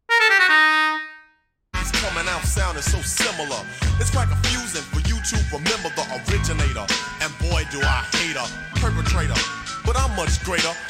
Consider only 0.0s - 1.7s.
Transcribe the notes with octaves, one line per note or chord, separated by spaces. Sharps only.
A#4
A4
G4
F#4
D#4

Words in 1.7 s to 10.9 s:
coming out sounding so similar. It's quite confusing for you to remember the originator. And boy, do I hate a perpetrator. But I'm much greater.